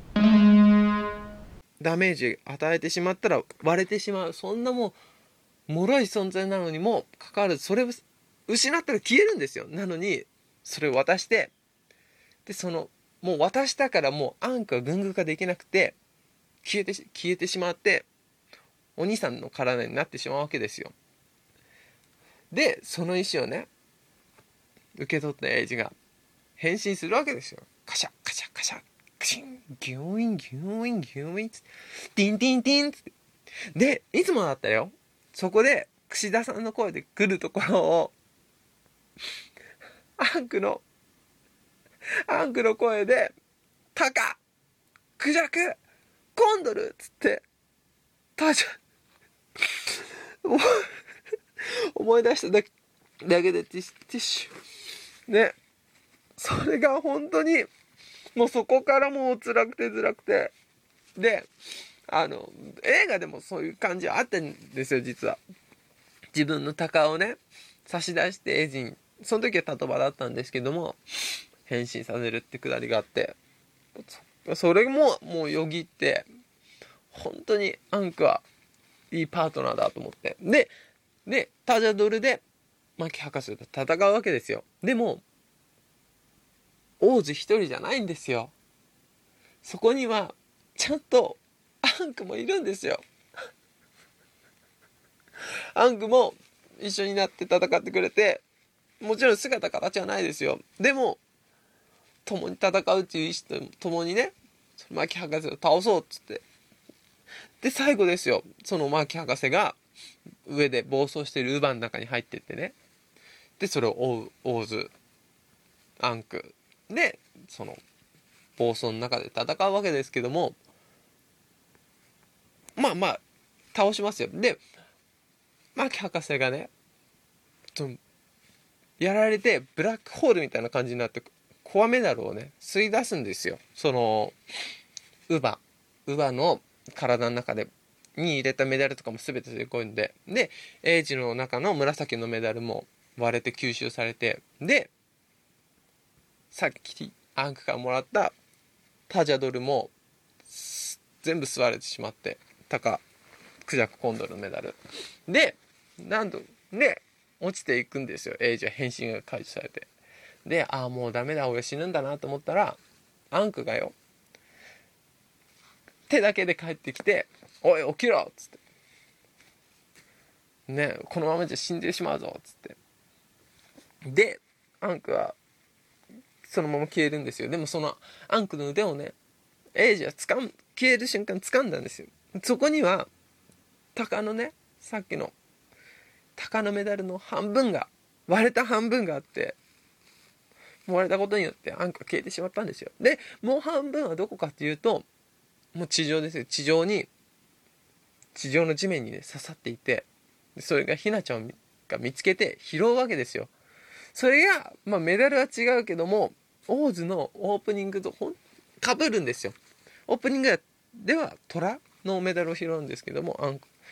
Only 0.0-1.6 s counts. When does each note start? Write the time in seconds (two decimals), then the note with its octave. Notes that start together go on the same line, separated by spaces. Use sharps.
0.16 G#3
0.24 A3
0.33 G#3